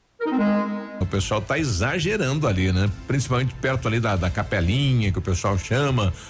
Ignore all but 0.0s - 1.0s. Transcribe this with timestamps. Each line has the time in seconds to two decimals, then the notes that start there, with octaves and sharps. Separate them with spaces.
0.20 A#4
0.26 D#4
0.32 C4
0.38 G#3